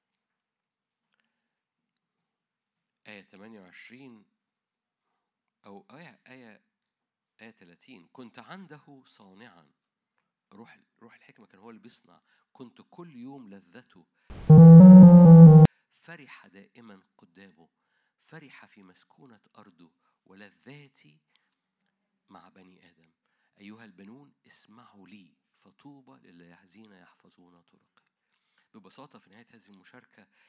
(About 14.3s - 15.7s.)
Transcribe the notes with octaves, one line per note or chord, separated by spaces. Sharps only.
D#3
E3
F#3
F3
E3
D#3